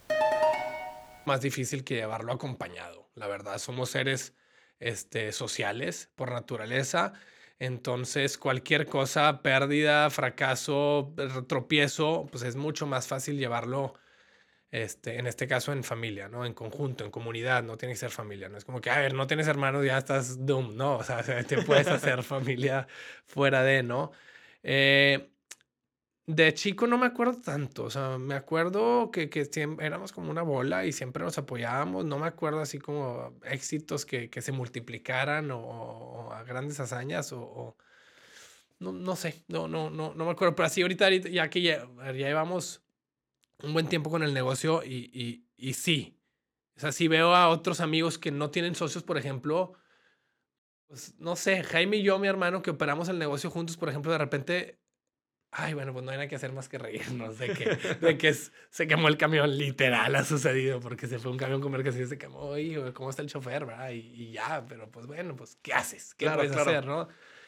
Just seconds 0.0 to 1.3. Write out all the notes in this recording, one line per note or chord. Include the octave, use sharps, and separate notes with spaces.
D#5
A5
D#5
A#5
F#5